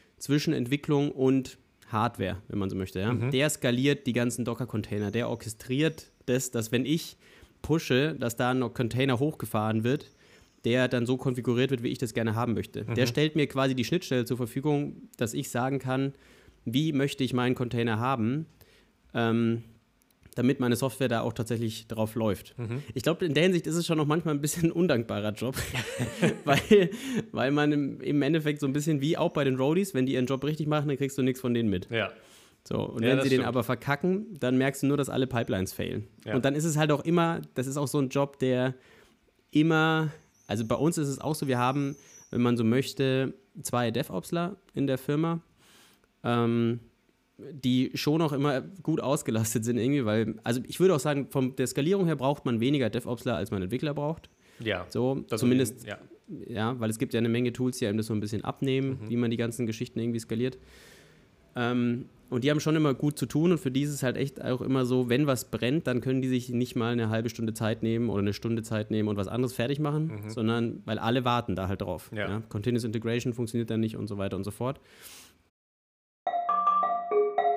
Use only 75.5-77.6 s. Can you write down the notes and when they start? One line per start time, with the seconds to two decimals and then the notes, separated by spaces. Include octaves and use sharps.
76.27 F5
76.49 D6
76.67 D6
76.83 F5
77.11 G#4
77.38 F5